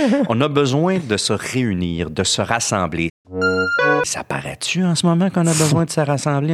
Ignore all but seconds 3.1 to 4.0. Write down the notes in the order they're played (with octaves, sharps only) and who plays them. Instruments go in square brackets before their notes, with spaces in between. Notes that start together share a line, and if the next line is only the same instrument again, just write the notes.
[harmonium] F#2
[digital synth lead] F6
[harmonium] D3 C#5 [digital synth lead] B4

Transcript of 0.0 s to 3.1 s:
on a besoin de se réunir, de se rassembler.